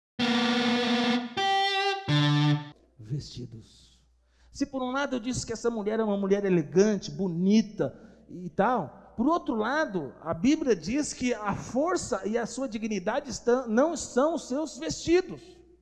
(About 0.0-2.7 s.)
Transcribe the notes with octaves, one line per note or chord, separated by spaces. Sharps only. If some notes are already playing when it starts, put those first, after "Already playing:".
A#3 B3
G4
D3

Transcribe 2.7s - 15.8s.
vestidos. Se por um lado eu disse que essa mulher é uma mulher elegante, bonita e tal, por outro lado, a Bíblia diz que a força e a sua dignidade não são os seus vestidos.